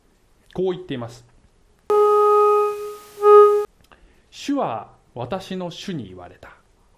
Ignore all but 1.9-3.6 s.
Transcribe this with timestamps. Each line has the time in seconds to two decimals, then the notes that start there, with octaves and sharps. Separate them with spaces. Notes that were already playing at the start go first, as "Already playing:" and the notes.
Already playing: G#4
3.19 G#4